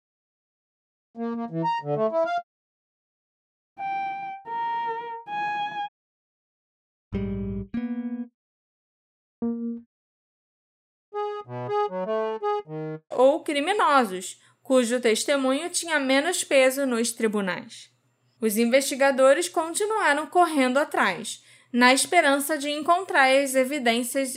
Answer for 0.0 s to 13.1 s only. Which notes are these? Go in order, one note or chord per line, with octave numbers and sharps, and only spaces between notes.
A#3
A#3
E3
A#5
D3
A3
E4
F5
G5
A#4
G#5
A#1 G#2 G3 G#3
A#3 B3
A#3
G#4
B2
G#4
F#3
A3
G#4
D#3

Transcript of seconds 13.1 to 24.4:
ou criminosos, cujo testemunho tinha menos peso nos tribunais. Os investigadores continuaram correndo atrás, na esperança de encontrar as evidências